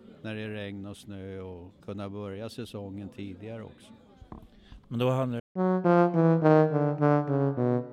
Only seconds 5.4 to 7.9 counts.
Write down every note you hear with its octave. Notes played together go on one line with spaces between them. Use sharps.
F#3
F3
E3
D#3
D3
D3
C#3
B2